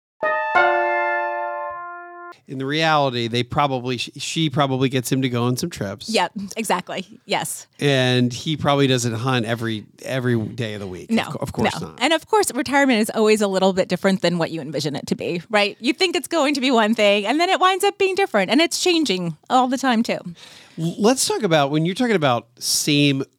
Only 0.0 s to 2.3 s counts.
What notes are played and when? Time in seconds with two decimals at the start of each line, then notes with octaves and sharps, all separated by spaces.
0.23 D#5 A5
0.55 F4 D5 F5 F#5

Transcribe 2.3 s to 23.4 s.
In the reality, they probably she, she probably gets him to go on some trips. Yep, exactly. Yes. And he probably doesn't hunt every every day of the week. No, Of, of course no. not. And of course, retirement is always a little bit different than what you envision it to be, right? You think it's going to be one thing, and then it winds up being different, and it's changing all the time too. Let's talk about when you're talking about same